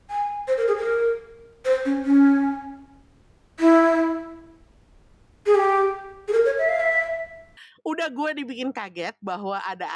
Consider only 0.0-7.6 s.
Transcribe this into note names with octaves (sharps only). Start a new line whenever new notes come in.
G#5
C5
A#4
G#4
A#4
C5
C#4
C#4
E4
G#4
G4
G#4
A#4
C#5
E5
F5
E5